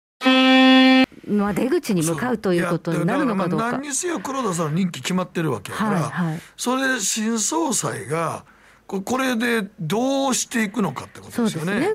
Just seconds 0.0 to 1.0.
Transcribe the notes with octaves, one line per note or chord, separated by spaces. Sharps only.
C4